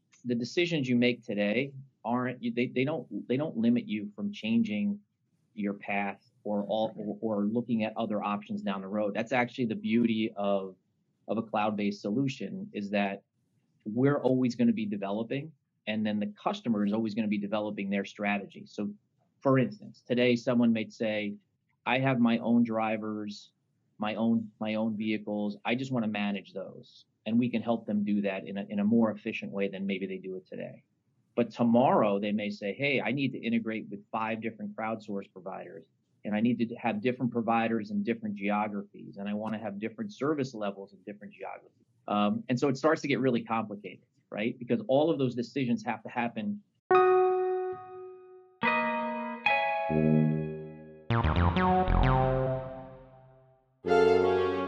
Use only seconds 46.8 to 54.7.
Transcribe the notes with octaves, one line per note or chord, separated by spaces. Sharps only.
F#4 D#6
A#3 B4 D#5
C#5 E5 G#5
D#2
A#2
D#2
F2
F#3
F1
C3
F#2 G#4 A4 F5
C#4 G4